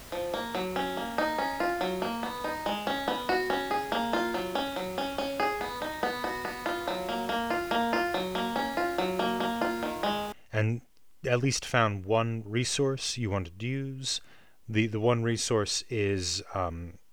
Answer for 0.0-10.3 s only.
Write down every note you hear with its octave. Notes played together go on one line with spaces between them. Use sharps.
F3
A#3
F#3
C#4
A#3
D#4
C#4
F4
F#3
A#3
B3
D#4
G#3
C#4
B3
F#4
C#4
G#4
A#3
F4
F#3
C#4
F#3
C#4
C#4
G#4
B3
D#4
B3
F#4
B3
F4
F#3
A#3
A#3
F4
A#3
F4
F#3
A#3
C#4
F4
F#3
A#3
A#3
F4
D#3
G#3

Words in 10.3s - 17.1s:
and at least found one resource you wanted to use. The the one resource is, um,